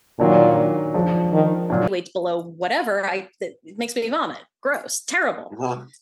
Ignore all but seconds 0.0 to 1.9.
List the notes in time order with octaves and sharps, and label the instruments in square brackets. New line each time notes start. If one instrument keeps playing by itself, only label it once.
[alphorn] A#2 [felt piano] D#3 F#3 D4
[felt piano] F3 G#3 D4
[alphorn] D#3
[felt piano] A#2 F#3 D4